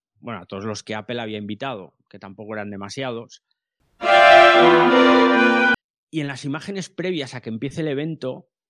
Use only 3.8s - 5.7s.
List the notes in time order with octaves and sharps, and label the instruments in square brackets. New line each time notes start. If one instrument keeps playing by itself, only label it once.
[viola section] F4 D5 E5 F5 G5
E3 B3 F4
C4 F4 A#4 B4 D5
A#3 B4 G5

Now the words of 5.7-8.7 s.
Y en las imágenes previas a que empiece el evento,